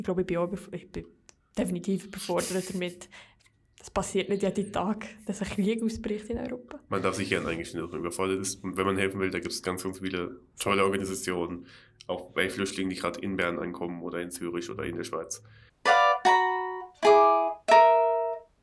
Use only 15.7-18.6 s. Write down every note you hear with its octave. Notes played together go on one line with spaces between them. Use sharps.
B4 D5 F5 F#5
F#4 A#5 B5
E4 G#4 D6
A#4 E5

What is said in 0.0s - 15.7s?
Ich glaube, ich bin, auch ich bin definitiv überfordert damit. Das passiert nicht jeden Tag, dass ein Krieg ausbricht in Europa. man darf sich eingestehen, dass man überfordert ist. Und wenn man helfen will, da gibt es ganz, ganz viele tolle Organisationen, auch bei Flüchtlingen, die gerade in Bern ankommen oder in Zürich oder in der Schweiz.